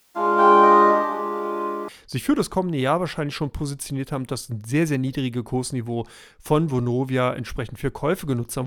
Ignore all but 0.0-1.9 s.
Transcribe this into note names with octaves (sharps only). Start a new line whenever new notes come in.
G#3 D4 F4 F5
G5
D#5
G4
G#3 D4 F4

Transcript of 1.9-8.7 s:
sich für das kommende Jahr wahrscheinlich schon positioniert haben, dass ein sehr, sehr niedrige Kursniveau von Vonovia entsprechend für Käufe genutzt haben.